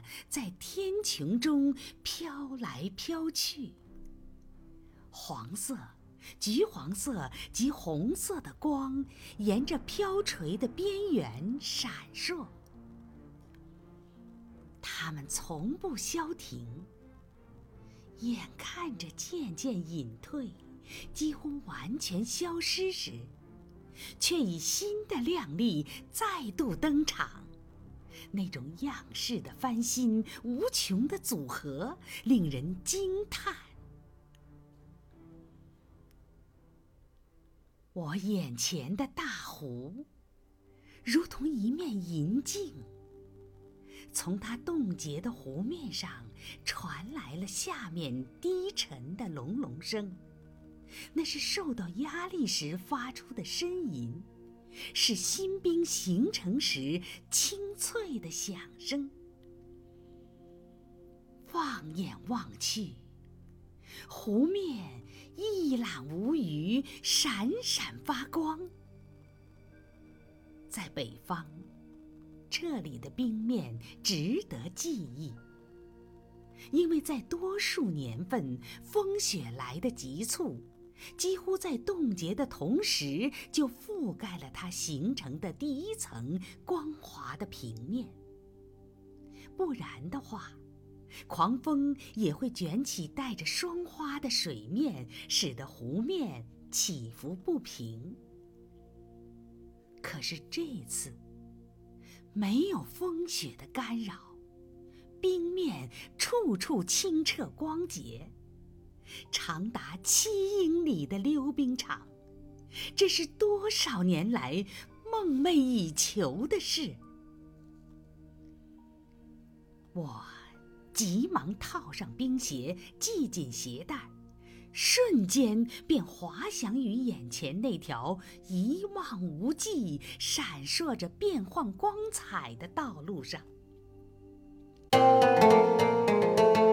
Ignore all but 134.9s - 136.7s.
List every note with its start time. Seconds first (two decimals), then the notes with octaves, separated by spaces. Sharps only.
134.93 A#2 C4
135.22 B3
135.36 F3 A3
135.50 A#3
135.79 A#2 A#3
136.08 G#3
136.22 F3
136.37 A3
136.55 A3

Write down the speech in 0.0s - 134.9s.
在天穹中飘来飘去。黄色、橘黄色及红色的光沿着飘垂的边缘闪烁，它们从不消停。眼看着渐渐隐退，几乎完全消失时，却以新的亮丽再度登场，那种样式的翻新、无穷的组合，令人惊叹。我眼前的大湖，如同一面银镜，从它冻结的湖面上传来了下面低沉的隆隆声。那是受到压力时发出的呻吟，是新冰形成时清脆的响声。放眼望去，湖面一览无余，闪闪发光。在北方，这里的冰面值得记忆，因为在多数年份，风雪来得急促。几乎在冻结的同时，就覆盖了它形成的第一层光滑的平面。不然的话，狂风也会卷起带着霜花的水面，使得湖面起伏不平。可是这次，没有风雪的干扰，冰面处处清澈光洁。长达七英里的溜冰场，这是多少年来梦寐以求的事。我急忙套上冰鞋，系紧鞋带，瞬间便滑翔于眼前那条一望无际、闪烁着变幻光彩的道路上。